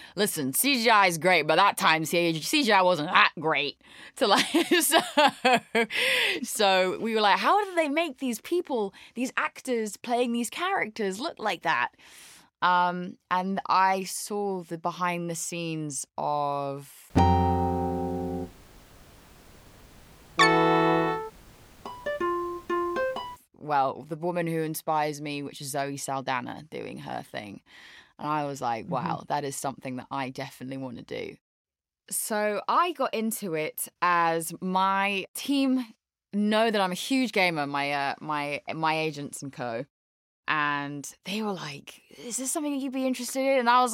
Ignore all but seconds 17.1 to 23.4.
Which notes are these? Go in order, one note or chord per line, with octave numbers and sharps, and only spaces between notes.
F2 F#3 D4 G4 G5 A#5
E3 B3 F#4 A4 C#6 A6 C#7
B5
D5
F4
F4
C5
B5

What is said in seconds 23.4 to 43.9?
well, the woman who inspires me, which is Zoe Saldana, doing her thing. And I was like, mm-hmm. wow, mm-hmm. that is something that I definitely want to do. So I got into it as my team know that I'm a huge gamer, my uh, my my agents and co. And they were like, "Is this something that you'd be interested in?" And I was